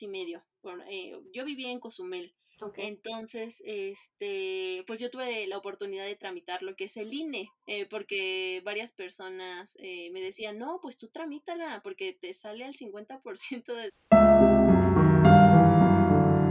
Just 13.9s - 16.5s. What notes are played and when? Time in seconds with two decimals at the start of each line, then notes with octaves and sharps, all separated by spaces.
14.12 C#2 E5
14.40 C3
14.68 F#2
14.96 D#3
15.24 G2 F5
15.53 E3
15.81 F#2
16.09 D3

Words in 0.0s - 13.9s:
y medio. Eh, yo vivía en Cozumel. Entonces, este, pues yo tuve la oportunidad de tramitar lo que es el INE, eh, porque varias personas me decían, no, pues tú tramítala, porque te sale al 50% de